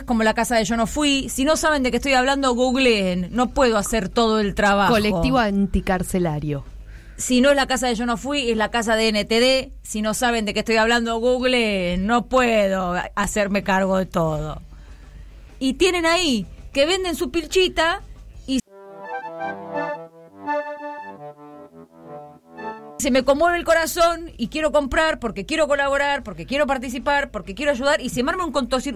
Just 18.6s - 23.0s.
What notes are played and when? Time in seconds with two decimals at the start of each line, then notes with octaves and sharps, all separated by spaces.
18.68 G3
18.87 E3
19.03 E3 A5
19.12 G5
19.22 E3 A5
19.40 G2 G5
19.57 E3
19.74 D4 A5
19.92 E3
20.10 E3
20.28 G2
20.45 D4 A5
20.64 D4
20.80 D4
20.99 G2
21.16 D3
21.34 D3
21.52 E2
21.69 E2
21.87 E2
22.04 D3
22.22 E2
22.40 E2
22.57 A3 A5
22.75 D3